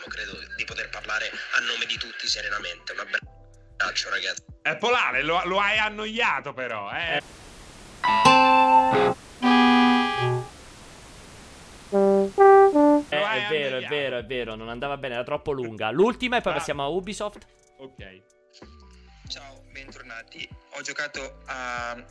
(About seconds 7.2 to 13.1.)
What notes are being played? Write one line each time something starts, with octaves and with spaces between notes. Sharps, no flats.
A5 B5
C4 A5
B1 G#4
B3 G4 G#4
B2
G3
G4
D4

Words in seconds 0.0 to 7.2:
Credo di poter parlare a nome di tutti serenamente. Un abbraccio, ragazzi. È polare, lo, lo hai annoiato però, eh.